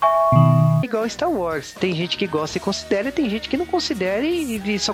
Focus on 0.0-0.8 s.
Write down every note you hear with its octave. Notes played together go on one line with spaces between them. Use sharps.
E5 G#5 C#6
B2 D#3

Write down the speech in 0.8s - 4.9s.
igual Star Wars. Tem gente que gosta e considera, e tem gente que não considera e, e só